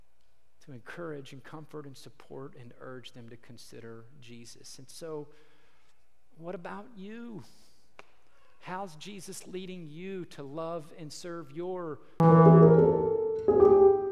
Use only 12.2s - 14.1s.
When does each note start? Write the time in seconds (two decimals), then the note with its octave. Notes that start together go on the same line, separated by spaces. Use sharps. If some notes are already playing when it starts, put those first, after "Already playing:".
Already playing: E3
12.30 A#4
12.46 G#4
12.62 A#4
12.78 A4
13.48 G#4
13.60 G4